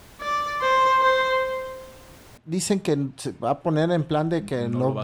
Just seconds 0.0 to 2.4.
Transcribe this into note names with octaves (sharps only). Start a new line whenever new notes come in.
D5
C5
C5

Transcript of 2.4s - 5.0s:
dicen que se va a poner en plan de que No a